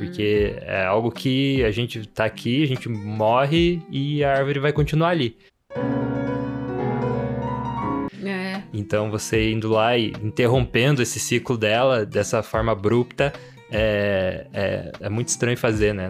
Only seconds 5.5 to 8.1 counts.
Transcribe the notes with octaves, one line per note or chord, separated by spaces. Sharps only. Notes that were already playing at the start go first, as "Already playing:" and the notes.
C#5
C#2 B2 A#3 C#4 B4
B4
A#4
C#5
B4
F#4
C#2 B2 A#3 G#4
A#4
B4
C#5
A#5
B5
A#5
C#6
G#2 F3 G#3 C#4 B5